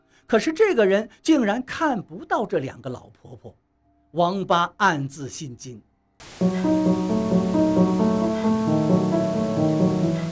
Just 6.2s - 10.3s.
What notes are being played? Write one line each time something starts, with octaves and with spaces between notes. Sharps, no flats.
F#3
D#4
F#3
A3
F#3
D#4
F#3
A3
E4
A3
D#3
F#3
E4
A3
D#3
F#3
E3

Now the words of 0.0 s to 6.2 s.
可是这个人竟然看不到这两个老婆婆。王八暗自心惊，